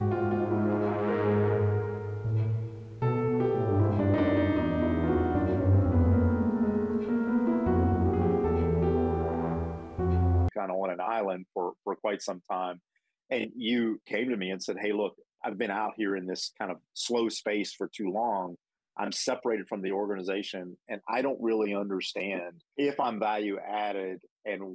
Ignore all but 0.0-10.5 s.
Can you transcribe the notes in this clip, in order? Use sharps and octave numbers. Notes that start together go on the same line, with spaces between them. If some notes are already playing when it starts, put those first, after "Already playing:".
Already playing: G#2 F#4 G4
F4
F4
E4
G#4
G#4
A#4
G#4
A4
A#4
A2
B2 A4
B2
G4
A2
G2
G#2 E4
G2 D4
F2 D#4
F#2 D4
D#4
E2 D#4
E4
F4
F#4
F#2 D4
C#4
G2
C4
F2
B3
A3
A#3
G#3
A3
G#3
A3
A#3
B3
E4
F2 F#4
F#2
G4
G#4
F2 G4
E2 A4
G4
F2 F#4